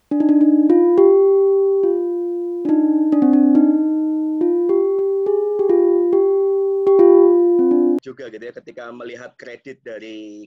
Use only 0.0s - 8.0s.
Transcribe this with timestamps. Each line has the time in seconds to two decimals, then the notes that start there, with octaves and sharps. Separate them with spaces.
0.11 D4
0.20 D#4
0.29 D4
0.41 D#4
0.70 F4
0.98 G4
1.83 F4
2.65 D4
2.69 D#4
3.12 D4
3.22 C4
3.33 D4
3.55 D#4
4.41 F4
4.69 G4
4.99 G4
5.26 G#4
5.59 G4
5.70 F4
6.13 G4
6.87 G4
6.99 F4
7.59 C4
7.71 D4